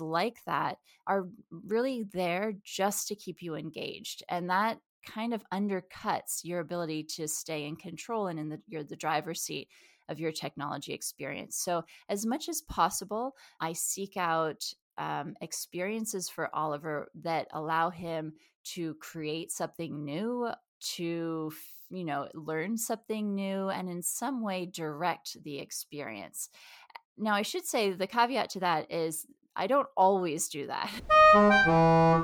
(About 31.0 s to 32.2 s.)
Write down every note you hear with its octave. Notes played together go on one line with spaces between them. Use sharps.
D#5
G#3
G5
E3